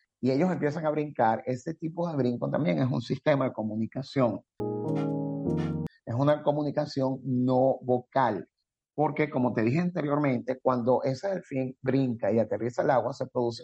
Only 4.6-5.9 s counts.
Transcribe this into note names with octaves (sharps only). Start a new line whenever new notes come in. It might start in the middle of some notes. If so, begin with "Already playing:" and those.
Already playing: A#2 G#3 D#4 G#4
D#3 G#3 C#4
F2 D#3 A#3